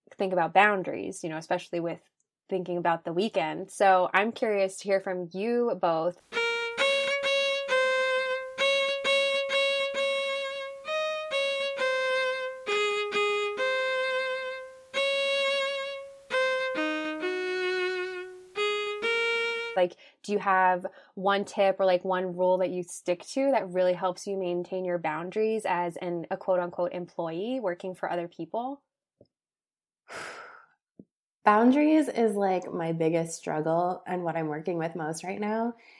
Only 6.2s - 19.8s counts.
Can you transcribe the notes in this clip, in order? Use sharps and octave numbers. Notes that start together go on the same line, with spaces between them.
A#4
C#5
C#5
C5
C#5
C#5
C#5
C#5
D#5
C#5
C5
G#4
G#4
C5
C#5
C5
D#4
F#4
G#4
A#4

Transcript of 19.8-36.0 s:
Like, do you have one tip or like one rule that you stick to that really helps you maintain your boundaries as an a quote unquote employee working for other people? Boundaries is like my biggest struggle and what I'm working with most right now.